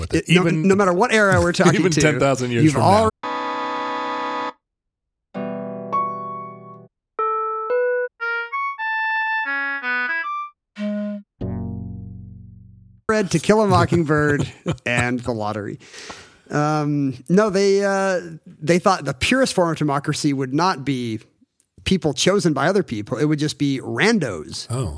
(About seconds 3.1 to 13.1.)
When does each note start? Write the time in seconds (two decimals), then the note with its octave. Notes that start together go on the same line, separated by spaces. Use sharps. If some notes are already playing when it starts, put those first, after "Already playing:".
3.23 B3 C#4 D#4 B4 G#5 A5
5.34 B2 E3 G3
5.93 C#6
7.19 A4
7.70 B4
8.21 A#4
8.53 C#6
8.79 A5
9.45 C#4
9.82 B3
10.08 E4
10.24 D6
10.77 G#3
11.41 F#1 F#2 A#2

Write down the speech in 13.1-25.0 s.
read To Kill a Mockingbird and The Lottery. Um, no, they uh, they thought the purest form of democracy would not be people chosen by other people; it would just be randos, Oh.